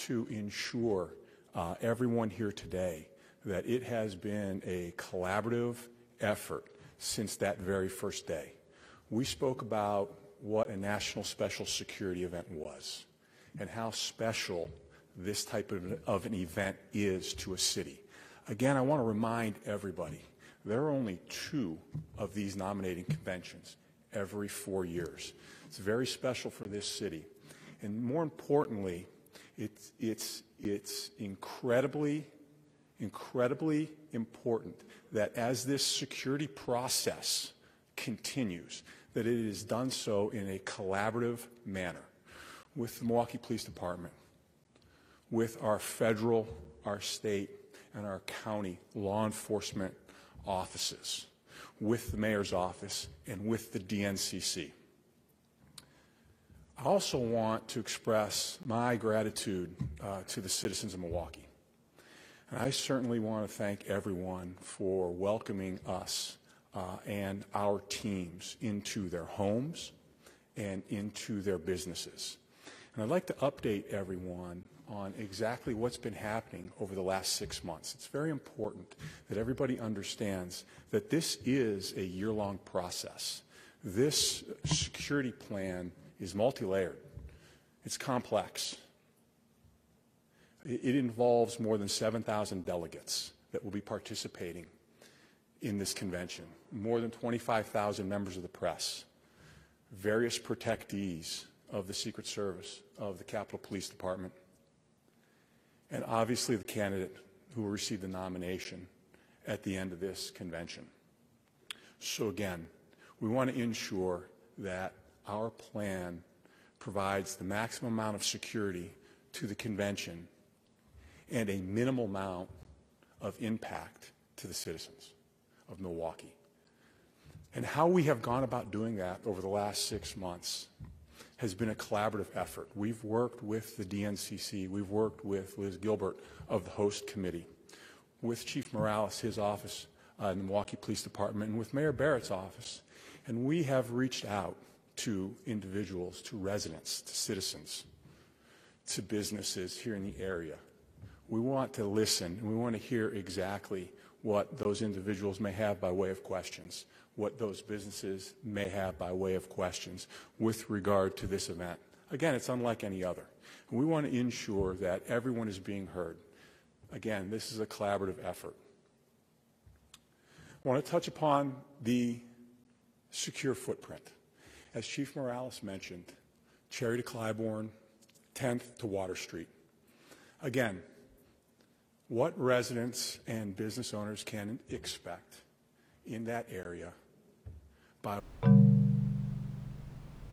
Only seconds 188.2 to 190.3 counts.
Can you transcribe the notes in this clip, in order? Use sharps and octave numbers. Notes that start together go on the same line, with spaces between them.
B2 D3 G3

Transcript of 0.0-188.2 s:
to ensure uh, everyone here today that it has been a collaborative effort since that very first day. We spoke about what a national special security event was and how special this type of, of an event is to a city. Again, I want to remind everybody there are only two of these nominating conventions every four years. It's very special for this city. And more importantly, it's, it's, it's incredibly, incredibly important that as this security process continues, that it is done so in a collaborative manner with the Milwaukee Police Department, with our federal, our state, and our county law enforcement offices, with the mayor's office, and with the DNCC. I also want to express my gratitude uh, to the citizens of Milwaukee. And I certainly want to thank everyone for welcoming us uh, and our teams into their homes and into their businesses. And I'd like to update everyone on exactly what's been happening over the last six months. It's very important that everybody understands that this is a year long process. This security plan is multi-layered. It's complex. It involves more than 7,000 delegates that will be participating in this convention, more than 25,000 members of the press, various protectees of the Secret Service, of the Capitol Police Department, and obviously the candidate who will receive the nomination at the end of this convention. So again, we want to ensure that our plan provides the maximum amount of security to the convention and a minimal amount of impact to the citizens of Milwaukee. And how we have gone about doing that over the last six months has been a collaborative effort. We've worked with the DNCC, we've worked with Liz Gilbert of the host committee, with Chief Morales, his office uh, in the Milwaukee Police Department, and with Mayor Barrett's office. And we have reached out to individuals, to residents, to citizens, to businesses here in the area. We want to listen and we want to hear exactly what those individuals may have by way of questions, what those businesses may have by way of questions with regard to this event. Again, it's unlike any other. We want to ensure that everyone is being heard. Again, this is a collaborative effort. I want to touch upon the secure footprint. As Chief Morales mentioned, Cherry to Clybourn, 10th to Water Street. Again, what residents and business owners can expect in that area by